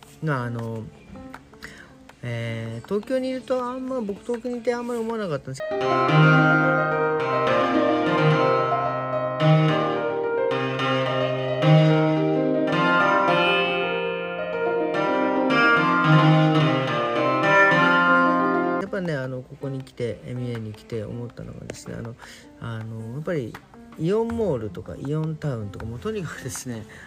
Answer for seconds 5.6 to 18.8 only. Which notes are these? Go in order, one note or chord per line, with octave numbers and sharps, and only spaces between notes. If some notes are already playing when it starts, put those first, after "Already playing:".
Already playing: D#5
G4
C3
F4
D#3 D#4
C4
D#4
F4
C5
D#5
A#4
C3 A#4
D#5
A#2 C5
C4
D#4
F4
F3 A#4
D#3 C5
C3 A#4
C5
D#5
F5
D#5
D#5
D#3 D#5
A#2 G4
G4
A#4
G4
A#4
C5
C3
C3
C3 D#5
D#5
D#5
D#3 C5
A#4
G4
C4
D#4
G3
F3 C4
D#4
G3 F4
F4
F3 F4
G4
G4
A#4
D#5
A#4
F4
D#4
G3 F4
C4
D#4
C4
A#3
D#4
F3 C4
D#4
D#3
F3
D#3
D#3
C3
A#2
C3 D#4
G3 D#4
F3 C4
C4
D#4
G4
F4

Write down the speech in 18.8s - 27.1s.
やっぱりねあのここに来て三重に来て思ったのがですねあのあのやっぱりイオンモールとかイオンタウンとかもとにかくですね